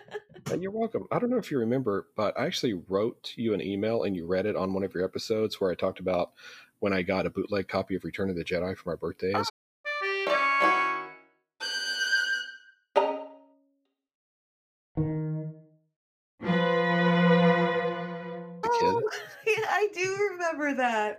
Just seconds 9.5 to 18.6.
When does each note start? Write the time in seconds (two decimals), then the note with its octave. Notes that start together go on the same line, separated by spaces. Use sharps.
9.86 D5
10.02 G4
10.27 C#4 D5 E5
10.60 D#3 E4 F#4
11.61 F#6 G6
12.96 C#4 D#5 A#5
14.97 D#3
16.41 F3 B4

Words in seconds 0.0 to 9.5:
Uh, you're welcome. I don't know if you remember, but I actually wrote you an email and you read it on one of your episodes where I talked about when I got a bootleg copy of Return of the Jedi for my birthday as